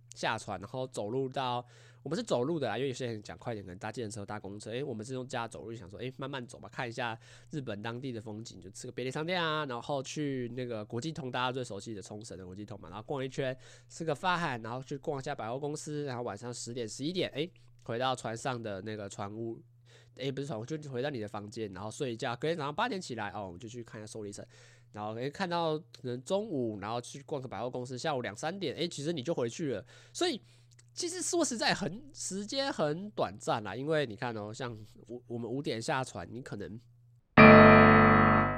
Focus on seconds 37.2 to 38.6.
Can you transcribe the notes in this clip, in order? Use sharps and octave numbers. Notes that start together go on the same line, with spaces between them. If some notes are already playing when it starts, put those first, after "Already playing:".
G1 A3 D#5 D7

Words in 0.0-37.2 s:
下船，然后走路到。我们是走路的啊，因为有些人讲快点，可能搭计程车、搭公车。诶、我们是用家走路，想说，诶、慢慢走吧，看一下日本当地的风景，就吃个便利商店啊，然后去那个国际通，大家最熟悉的冲绳的国际通嘛，然后逛一圈，吃个饭，然后去逛一下百货公司，然后晚上十点、十一点，诶、回到船上的那个船屋，诶、不是船屋，就回到你的房间，然后睡一觉，隔天早上八点起来，哦，我们就去看一下寿里城，然后诶、看到可能中午，然后去逛个百货公司，下午两三点，诶、其实你就回去了，所以。其实说实在很，时间很短暂啦，因为你看哦，像我我们五点下船，你可能